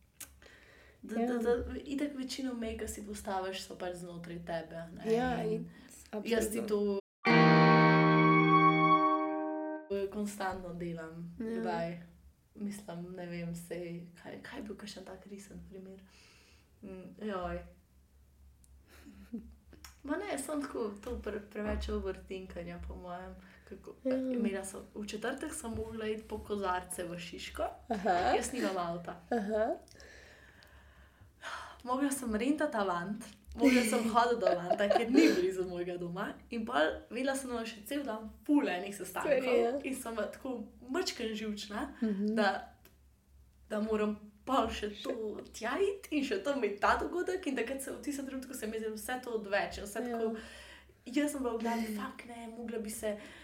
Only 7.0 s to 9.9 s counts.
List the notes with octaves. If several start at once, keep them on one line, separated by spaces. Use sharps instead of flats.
E3 A#3 D#4 G4 C#6